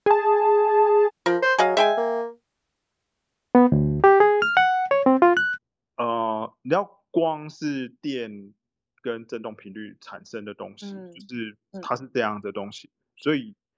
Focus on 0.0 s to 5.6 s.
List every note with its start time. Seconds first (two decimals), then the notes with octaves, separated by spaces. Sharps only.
0.06 G#4 A5
1.26 F3 A#4
1.42 C5
1.58 F#3 G#4 D#5 F5
1.77 G#3 E5 G5 G#5
1.97 A#3
3.55 B3
3.72 D2
4.04 G4
4.20 G#4
4.42 F6
4.57 F#5
4.91 C#5
5.06 C4
5.22 F4
5.37 F#6